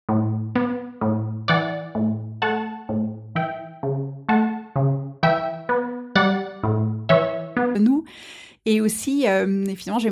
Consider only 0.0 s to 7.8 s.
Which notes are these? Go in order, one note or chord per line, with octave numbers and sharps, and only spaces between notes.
A2
B3
A2
E3 D5 F#5
A2
A3 F#5 A5
A2
E3 E5 G5
C#3
A3 F#5 A5
C#3
E3 E5 G5
B3
G3 D5 F#5
A2
E3 C#5 E5
B3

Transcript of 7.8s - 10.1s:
nous, et aussi, euh, et finalement, je vais